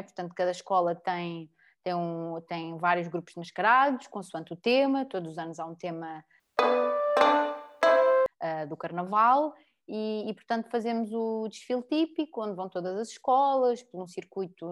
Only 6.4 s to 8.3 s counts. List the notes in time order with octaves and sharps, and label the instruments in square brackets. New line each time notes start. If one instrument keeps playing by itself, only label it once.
[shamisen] B3 [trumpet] D5
[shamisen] C4
D4
[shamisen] E4 [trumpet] C5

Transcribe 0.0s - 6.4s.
Portanto, cada escola tem, tem, um, tem vários grupos mascarados, consoante o tema, todos os anos há um tema